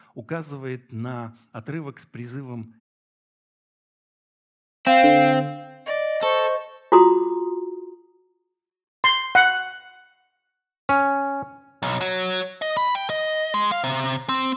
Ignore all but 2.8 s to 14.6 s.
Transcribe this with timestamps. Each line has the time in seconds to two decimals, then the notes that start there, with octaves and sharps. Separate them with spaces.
4.87 C4 F5
5.04 D3
5.86 D5 D#5
6.23 A4 C5 C#6
6.92 F4 F#4 G#4 A#5 C6 D#6
9.04 C6
9.35 F#5
10.89 C#4
11.83 B1
12.01 F#3
12.62 D#5
12.77 B5
12.95 G5
13.10 D#5
13.54 G#3
13.72 F5
13.84 C3
14.29 C4